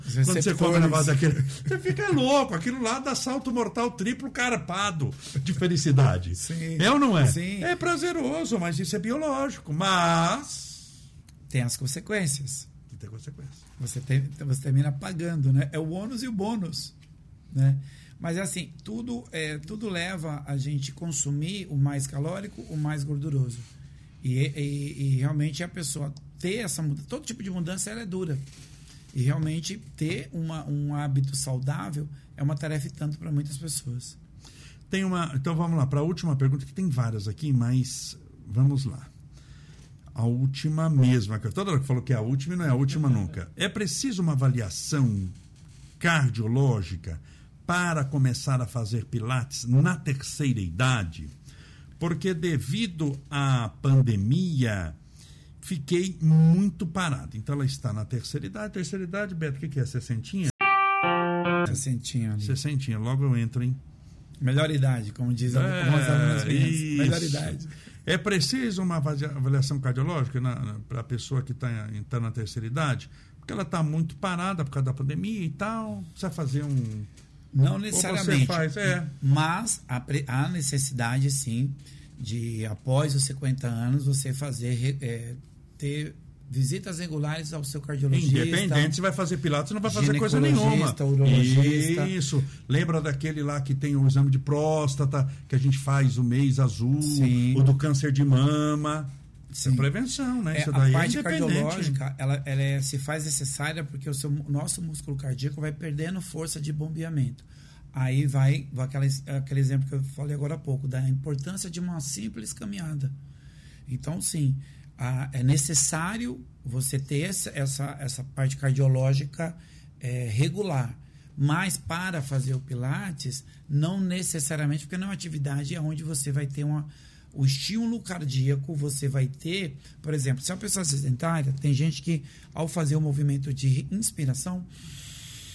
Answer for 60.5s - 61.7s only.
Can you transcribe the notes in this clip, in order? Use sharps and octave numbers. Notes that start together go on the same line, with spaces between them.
G4
F3
F3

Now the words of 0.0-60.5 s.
Quando você come na base daquele. Você fica louco. Aquilo lá dá salto mortal triplo carpado de felicidade. Sim. É ou não é? Sim. É prazeroso, mas isso é biológico. Mas. Tem as consequências. Tem consequências. Você, tem, você termina pagando, né? É o ônus e o bônus. Né? Mas assim, tudo, é, tudo leva a gente consumir o mais calórico, o mais gorduroso. E, e, e realmente a pessoa ter essa mudança, todo tipo de mudança ela é dura. E realmente ter uma, um hábito saudável é uma tarefa tanto para muitas pessoas. Tem uma. Então vamos lá, para a última pergunta, que tem várias aqui, mas vamos lá. A última mesma, que toda hora que falou que é a última não é a última nunca. É preciso uma avaliação cardiológica para começar a fazer pilates na terceira idade, porque devido à pandemia fiquei muito parado. Então ela está na terceira idade. Terceira idade, Beto, o que, que é? Sessentinha?